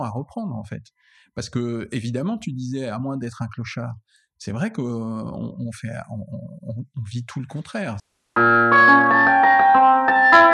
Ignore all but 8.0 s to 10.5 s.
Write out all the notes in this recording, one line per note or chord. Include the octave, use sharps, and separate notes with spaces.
A#2
C#5
C#4
A5
G5
A#5
G5
C4
A5
E4